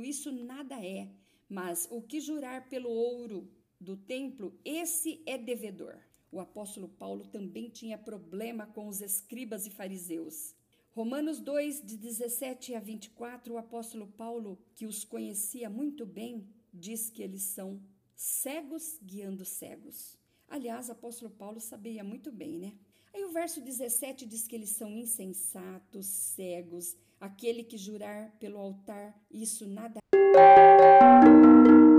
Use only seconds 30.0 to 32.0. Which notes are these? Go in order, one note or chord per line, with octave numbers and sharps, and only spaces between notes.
G4
C#5 G5
G4
C#5 G5
B3
D#4 A#4
B3
D#4 A#4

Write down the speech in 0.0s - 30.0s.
isso nada é, mas o que jurar pelo ouro do templo, esse é devedor. O apóstolo Paulo também tinha problema com os escribas e fariseus. Romanos 2, de 17 a 24, o apóstolo Paulo, que os conhecia muito bem, diz que eles são cegos guiando cegos. Aliás, o apóstolo Paulo sabia muito bem, né? Aí o verso 17 diz que eles são insensatos, cegos, aquele que jurar pelo altar, isso nada